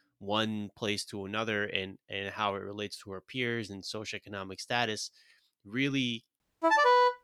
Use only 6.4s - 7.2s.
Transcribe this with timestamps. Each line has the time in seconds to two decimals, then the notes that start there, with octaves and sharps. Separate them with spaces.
6.63 E4
6.70 A5
6.78 D5
6.85 B4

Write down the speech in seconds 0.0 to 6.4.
one place to another and and how it relates to our peers and socioeconomic status really